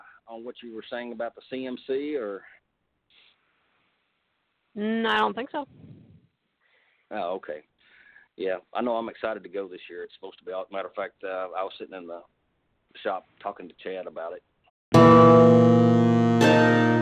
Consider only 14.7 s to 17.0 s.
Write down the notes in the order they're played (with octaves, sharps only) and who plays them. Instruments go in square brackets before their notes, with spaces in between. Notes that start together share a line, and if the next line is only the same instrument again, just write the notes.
[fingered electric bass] A#2 [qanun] E3
[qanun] D#4 A#4 A5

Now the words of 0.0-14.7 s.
uh, on what you were saying about the CMC or? No, I don't think so. Oh, okay. Yeah, I know. I'm excited to go this year. It's supposed to be. Matter of fact, uh, I was sitting in the shop talking to Chad about it,